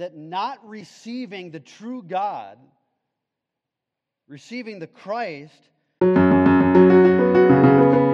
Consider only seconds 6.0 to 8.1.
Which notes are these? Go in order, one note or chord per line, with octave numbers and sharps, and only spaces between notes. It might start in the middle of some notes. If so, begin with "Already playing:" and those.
F#3
F#2
F#2
F#2
F#2
F#3
F#4
F#4
B3
F#4
C#3
C#3
B3
B3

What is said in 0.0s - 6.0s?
that not receiving the true God, receiving the Christ,